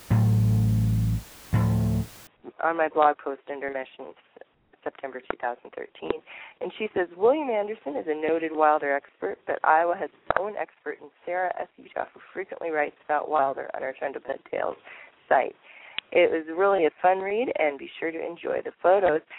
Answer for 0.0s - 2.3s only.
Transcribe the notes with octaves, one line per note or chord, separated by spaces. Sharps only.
A1 A2 F#3 A3
D2 A2 F3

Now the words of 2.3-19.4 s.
on my blog post under Mentions September 2013. And she says William Anderson is a noted Wilder expert, but Iowa has its own expert in Sarah S. Uthoff, who frequently writes about Wilder on our Trundlebed Tales site. It was really a fun read, and be sure to enjoy the photos.